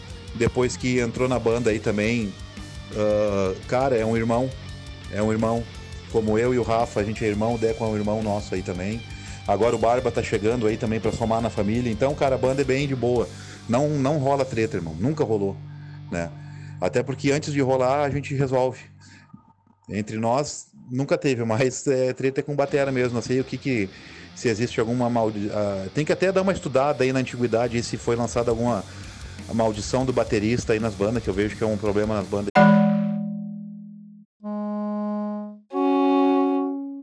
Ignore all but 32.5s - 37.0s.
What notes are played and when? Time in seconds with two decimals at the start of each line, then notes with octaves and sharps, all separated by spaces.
32.55 E3 G#3 D5 F#5 B5
34.43 G#3
35.73 C#4 F#4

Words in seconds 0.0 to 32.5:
depois que entrou na banda aí também, uh, cara, é um irmão, é um irmão. Como eu e o Rafa, a gente é irmão, o Deco é um irmão nosso aí também. Agora o Barba tá chegando aí também para somar na família. Então, cara, a banda é bem de boa. Não, não rola treta, irmão. Nunca rolou, né? Até porque antes de rolar a gente resolve. Entre nós nunca teve, mas é, treta com batera mesmo. Não sei o que que. Se existe alguma maldição. Uh, tem que até dar uma estudada aí na antiguidade se foi lançada alguma maldição do baterista aí nas bandas, que eu vejo que é um problema nas bandas